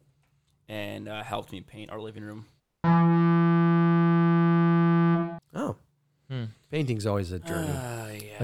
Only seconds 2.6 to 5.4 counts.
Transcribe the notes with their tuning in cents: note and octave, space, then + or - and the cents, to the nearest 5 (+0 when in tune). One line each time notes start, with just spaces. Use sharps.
E3 +40